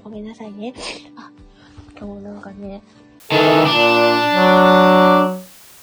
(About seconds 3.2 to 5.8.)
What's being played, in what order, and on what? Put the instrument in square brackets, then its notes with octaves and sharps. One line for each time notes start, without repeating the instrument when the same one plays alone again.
[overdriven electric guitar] D#3 E3 [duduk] A4
[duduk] A#2 [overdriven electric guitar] D4
[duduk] F#3